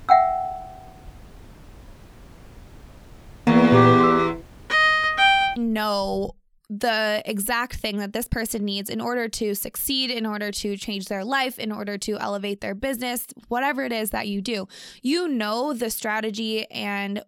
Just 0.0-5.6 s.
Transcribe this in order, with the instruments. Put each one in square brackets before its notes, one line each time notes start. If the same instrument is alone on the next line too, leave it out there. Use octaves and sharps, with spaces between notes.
[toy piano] E5 F#5 G5 E6
[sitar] E2 [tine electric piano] A#3 [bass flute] B3
[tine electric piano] A#2 [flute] G4
[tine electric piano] C6 E6
[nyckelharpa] D#5
G5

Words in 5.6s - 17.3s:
know the exact thing that this person needs in order to succeed, in order to change their life, in order to elevate their business, whatever it is that you do. You know the strategy and